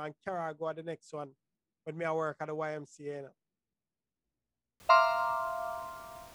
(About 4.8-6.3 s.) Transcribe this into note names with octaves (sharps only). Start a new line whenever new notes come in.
E5 F5 A#5 C6 D6 F6